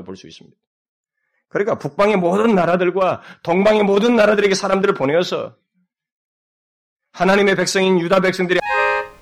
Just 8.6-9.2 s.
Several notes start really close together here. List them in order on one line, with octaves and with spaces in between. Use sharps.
G#5 A#5 C5 G#4 D5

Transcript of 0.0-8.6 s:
볼수 있습니다. 그러니까 북방의 모든 나라들과 동방의 모든 나라들에게 사람들을 보내어서 하나님의 백성인 유다 백성들이